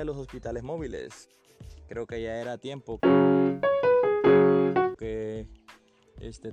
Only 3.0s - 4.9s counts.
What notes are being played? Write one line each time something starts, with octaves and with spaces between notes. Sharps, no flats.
C#3 F#3 C#4
C#5
B4
G#4
C#3 F#3 C#4 G#4
F#4